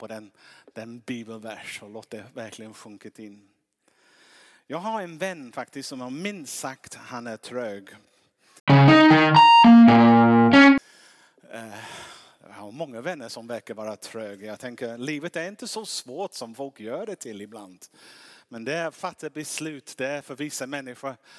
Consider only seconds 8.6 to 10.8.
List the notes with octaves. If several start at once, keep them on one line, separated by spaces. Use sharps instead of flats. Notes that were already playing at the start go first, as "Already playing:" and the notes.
C#3
D#4
D#3
A#5
A#3
A#2
C#4